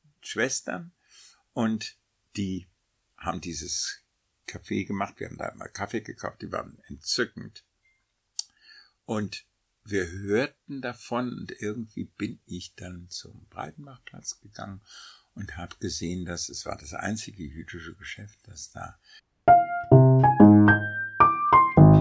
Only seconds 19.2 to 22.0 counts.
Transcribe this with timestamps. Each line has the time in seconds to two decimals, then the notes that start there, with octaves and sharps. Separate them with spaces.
19.48 F5
19.92 C3
20.23 G#5
20.40 G#2
20.68 G6
21.20 D6
21.53 C6
21.77 G#1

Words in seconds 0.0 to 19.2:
Schwestern und die haben dieses Café gemacht. Wir haben da immer Kaffee gekauft, die waren entzückend. Und wir hörten davon und irgendwie bin ich dann zum Breitenbachplatz gegangen und habe gesehen, dass es war das einzige jüdische Geschäft, das da